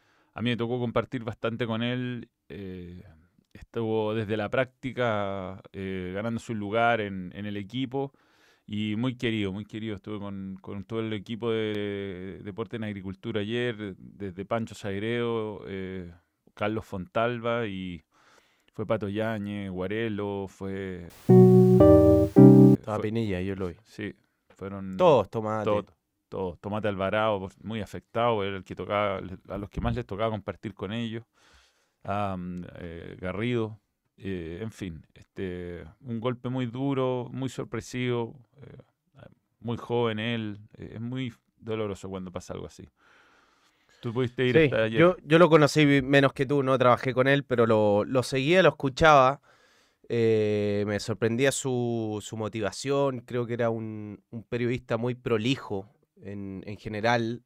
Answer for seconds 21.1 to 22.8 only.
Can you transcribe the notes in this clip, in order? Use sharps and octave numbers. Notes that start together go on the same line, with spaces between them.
B2 F#3 F#4
E2 G#2 D#4 G4 D5
C3 G3 C#4 D#4 G4